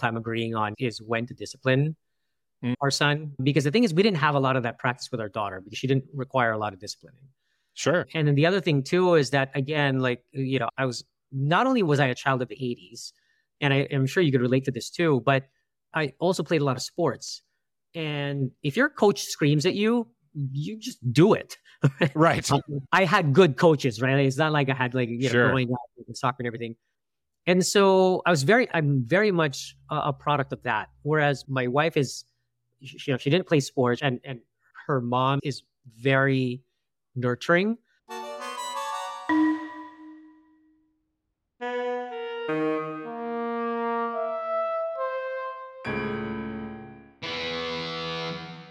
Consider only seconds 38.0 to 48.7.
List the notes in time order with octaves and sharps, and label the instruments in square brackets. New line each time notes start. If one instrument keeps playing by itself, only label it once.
[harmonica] A#3 F#4 A5
D5
B3 C#5 C6
B5
C#5 A5 D6
F#5 A#5 D6
[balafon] D#4
[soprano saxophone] B3
A#4
[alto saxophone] D#3
[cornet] A#3
E5
C5
[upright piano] C#2 A2 G#3 G#6 D7
[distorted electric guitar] E3 B3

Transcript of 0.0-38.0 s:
time agreeing on is when to discipline Mm. our son. Because the thing is, we didn't have a lot of that practice with our daughter because she didn't require a lot of disciplining. Sure. And then the other thing too is that again, like you know, I was not only was I a child of the '80s, and I am sure you could relate to this too, but I also played a lot of sports. And if your coach screams at you, you just do it. Right. I had good coaches, right? It's not like I had like you know Sure. growing up in soccer and everything. And so I was very, I'm very much a, a product of that. Whereas my wife is, she, you know, she didn't play sports, and and her mom is very nurturing.